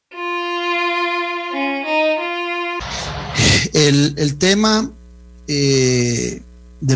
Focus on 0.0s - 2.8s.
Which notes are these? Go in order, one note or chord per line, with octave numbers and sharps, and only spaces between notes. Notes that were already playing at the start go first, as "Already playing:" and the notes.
F4
C#4
D#4
F4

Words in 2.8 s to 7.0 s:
el, el tema de